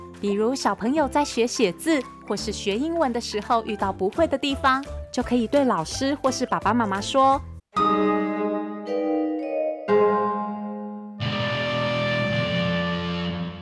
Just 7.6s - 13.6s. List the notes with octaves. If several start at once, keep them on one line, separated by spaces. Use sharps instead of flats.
G3 G#3 D#4 G#4 D#6
D#4 A#4 B4 D5 F5 G5
C#5 D#5
G#3 C5 F5
B2 G#3 D5
C2 F2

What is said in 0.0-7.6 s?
比如小朋友在学写字或是学英文的时候，遇到不会的地方，就可以对老师或是爸爸妈妈说